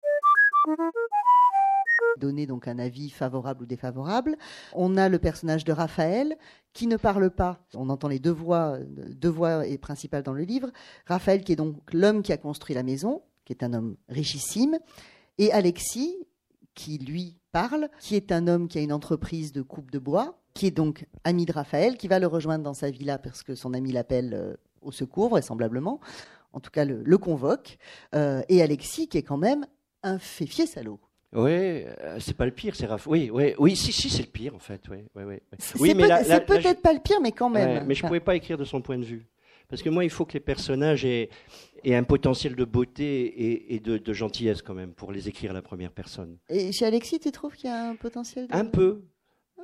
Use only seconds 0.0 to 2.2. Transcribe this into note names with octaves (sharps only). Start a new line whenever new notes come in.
D5
D6
G#6
D6
D#4
E4
A#4
G#5
B5
G5
A#6
A#4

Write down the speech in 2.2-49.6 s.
donner donc un avis favorable ou défavorable. On a le personnage de Raphaël qui ne parle pas. On entend les deux voix, deux voix principales dans le livre. Raphaël, qui est donc l'homme qui a construit la maison, qui est un homme richissime, et Alexis, qui lui parle, qui est un homme qui a une entreprise de coupe de bois, qui est donc ami de Raphaël, qui va le rejoindre dans sa villa parce que son ami l'appelle euh, au secours, vraisemblablement. En tout cas, le, convoque. Euh, et Alexis, qui est quand même un féfier salaud. Oui, euh, c'est pas le pire, c'est Raph. Oui, oui, oui, si, si, c'est le pire en fait. Oui, oui, oui. oui mais c'est peut-être pas le pire, mais quand même. mais je pouvais pas écrire de son point de vue, parce que moi, il faut que les personnages aient, aient un potentiel de beauté et, et de, de, gentillesse quand même pour les écrire à la première personne. Et chez Alexis, tu trouves qu'il y a un potentiel de... Un peu.